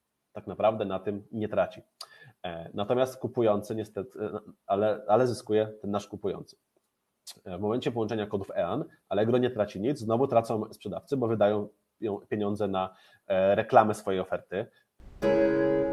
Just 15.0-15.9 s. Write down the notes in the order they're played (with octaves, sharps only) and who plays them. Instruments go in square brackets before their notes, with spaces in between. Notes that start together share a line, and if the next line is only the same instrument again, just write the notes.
[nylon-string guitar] C#3 G#3 E4 G#4 A#4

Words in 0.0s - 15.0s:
tak naprawdę na tym nie traci. E, natomiast kupujący niestety, e, ale, ale zyskuje ten nasz kupujący. W momencie połączenia kodów EAN Allegro nie traci nic, znowu tracą sprzedawcy, bo wydają pieniądze na reklamę swojej oferty,